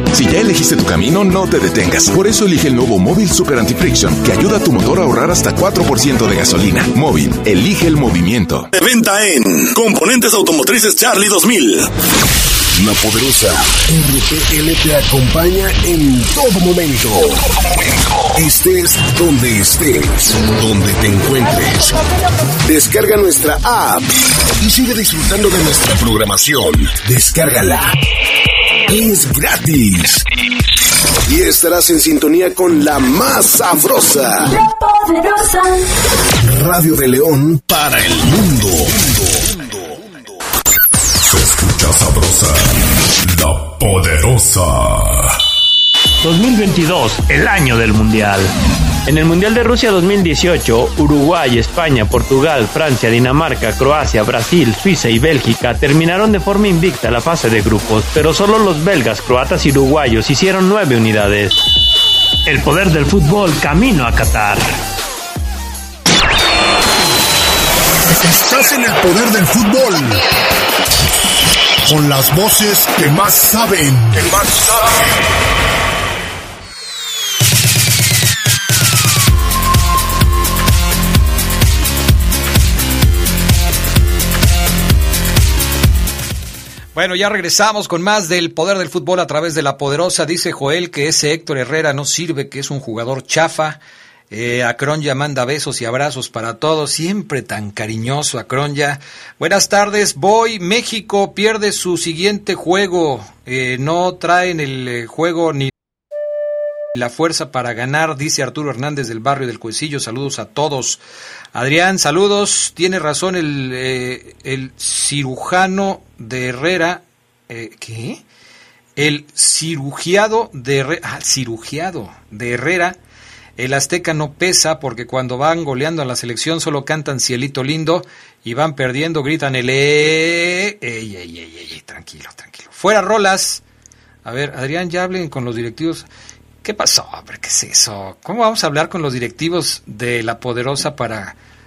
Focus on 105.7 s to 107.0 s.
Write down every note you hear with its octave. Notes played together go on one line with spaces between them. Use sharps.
D5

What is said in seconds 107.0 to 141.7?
la fuerza para ganar, dice Arturo Hernández del barrio del Cuecillo, saludos a todos. Adrián, saludos, tiene razón el, eh, el cirujano de Herrera, eh, ¿qué? El cirugiado de ah, cirugiado de Herrera. El Azteca no pesa porque cuando van goleando a la selección solo cantan cielito lindo y van perdiendo, gritan el e. Ey, ey, ey, ey, tranquilo, tranquilo. Fuera rolas. A ver, Adrián, ya hablen con los directivos. ¿Qué pasó, hombre? ¿Qué es eso? ¿Cómo vamos a hablar con los directivos de la poderosa para...